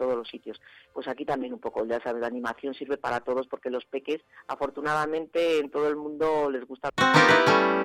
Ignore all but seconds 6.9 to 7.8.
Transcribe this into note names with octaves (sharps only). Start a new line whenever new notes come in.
C4 F#4
A#3 B3 D#4 F4 G4 A#4
E4 B4
G3 A3 C#4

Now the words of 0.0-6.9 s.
todos los sitios. Pues aquí también un poco, ya sabes, la animación sirve para todos porque los peques, afortunadamente, en todo el mundo les gusta